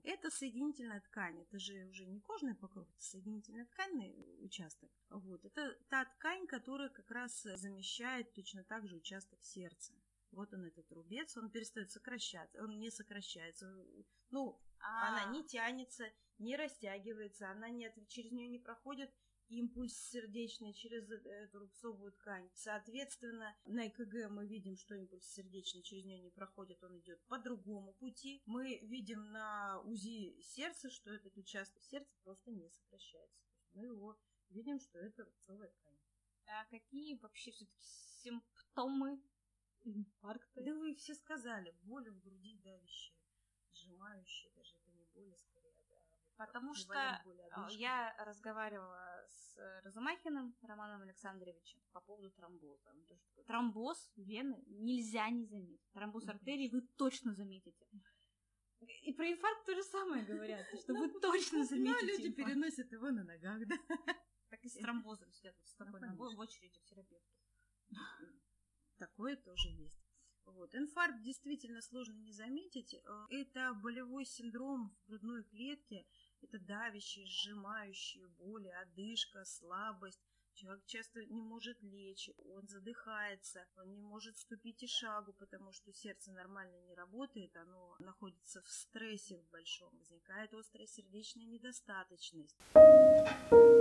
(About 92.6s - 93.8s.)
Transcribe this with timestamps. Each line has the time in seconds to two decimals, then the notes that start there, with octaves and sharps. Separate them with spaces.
92.76 D#5
93.52 A#4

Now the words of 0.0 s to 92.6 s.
Это соединительная ткань, это же уже не кожный покров, это соединительная тканный участок. Вот, это та ткань, которая как раз замещает точно так же участок сердца. Вот он этот рубец, он перестает сокращаться, он не сокращается. Ну, А, она не тянется, не растягивается, она не, через нее не проходит импульс сердечный через э- эту рубцовую ткань. Соответственно, на ЭКГ мы видим, что импульс сердечный через нее не проходит, он идет по другому пути. Мы видим на УЗИ сердца, что этот участок сердца просто не сокращается. Мы его видим, что это рубцовая ткань. а какие вообще все-таки симптомы инфаркта? Да вы все сказали, боли в груди давящие, сжимающие, даже это не боли скорее, да, вот Потому что одышки. Я разговаривала с э, Разумахиным Романом Александровичем по поводу тромбоза. Он тоже такой, Тромбоз вены нельзя не заметить. Тромбоз Ну, артерии вы точно заметите. И про инфаркт то же самое говорят, что вы точно Ну, заметите люди инфаркт. переносят его на ногах, да. Так и с тромбозом сидят вот с такой Ну, ногой в очереди к терапевту. Такое тоже есть. Вот. Инфаркт действительно сложно не заметить. Э, Это болевой синдром в грудной клетке. Это давящие, сжимающие боли, одышка, слабость. Человек часто не может лечь, он задыхается, он не может ступить и шагу, потому что сердце нормально не работает, оно находится в стрессе в большом, возникает острая сердечная недостаточность.